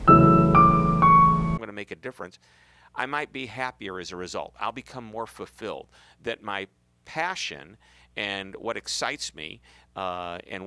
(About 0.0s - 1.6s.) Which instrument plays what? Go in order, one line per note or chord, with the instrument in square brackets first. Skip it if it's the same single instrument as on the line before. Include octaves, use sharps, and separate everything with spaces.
[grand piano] E2 C#3 F#3 A3 E4 [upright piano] E6
[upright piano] D6
C#6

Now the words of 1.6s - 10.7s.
going to make a difference, I might be happier as a result. I'll become more fulfilled. That my passion and what excites me uh, and